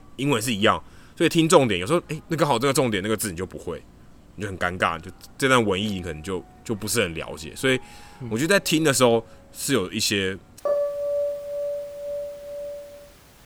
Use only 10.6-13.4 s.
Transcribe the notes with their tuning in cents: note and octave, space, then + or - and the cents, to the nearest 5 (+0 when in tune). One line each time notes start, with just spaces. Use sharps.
D5 -30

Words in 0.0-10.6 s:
英文是一样，所以听重点有时候，哎、欸，那刚好这个重点那个字你就不会。你就很尴尬，就这段文艺你可能就就不是很了解，所以我觉得在听的时候是有一些